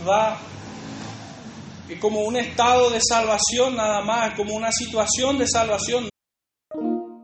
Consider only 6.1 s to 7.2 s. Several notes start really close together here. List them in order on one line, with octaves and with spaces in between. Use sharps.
D#5 D#4 A#4 A#3 F4